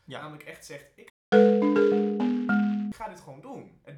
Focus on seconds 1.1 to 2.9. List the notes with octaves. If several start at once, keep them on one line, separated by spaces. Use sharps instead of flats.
G#3 A4 B4
D4
G#4 A#4
G#3
B3
G#3